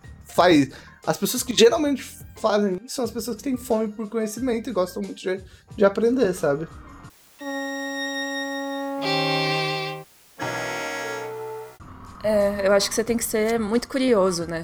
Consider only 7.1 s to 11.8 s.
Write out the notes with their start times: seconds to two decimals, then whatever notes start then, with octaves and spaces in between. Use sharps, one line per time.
7.42 C#4 A#6
9.01 D#3 G4 C5
10.40 B1 E3 A#3 C#4 D#4 G#6
11.02 A4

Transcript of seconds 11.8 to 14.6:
É, eu acho que você tem que ser muito curioso, né?